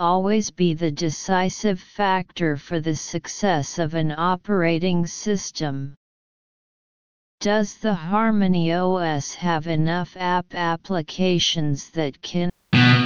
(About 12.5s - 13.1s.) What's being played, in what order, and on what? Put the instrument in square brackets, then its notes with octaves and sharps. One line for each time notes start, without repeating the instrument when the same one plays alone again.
[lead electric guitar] B2